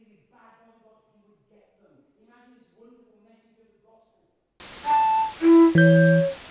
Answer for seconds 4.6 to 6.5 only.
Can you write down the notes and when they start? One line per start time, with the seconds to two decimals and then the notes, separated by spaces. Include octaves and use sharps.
4.85 A5
5.42 E4
5.75 E3 C#5 G6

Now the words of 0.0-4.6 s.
did bad by the gods, he would get them. Imagine this wonderful message of the gospel.